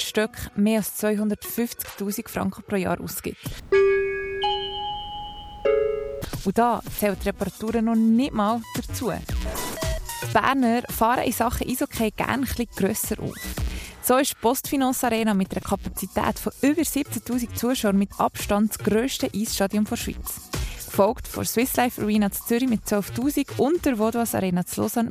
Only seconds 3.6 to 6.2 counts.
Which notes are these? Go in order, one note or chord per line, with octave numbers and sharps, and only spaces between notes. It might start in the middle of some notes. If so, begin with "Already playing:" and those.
G4 G#6 C#7 D#7
G#5 F#7 G7
G#4 A4 C#5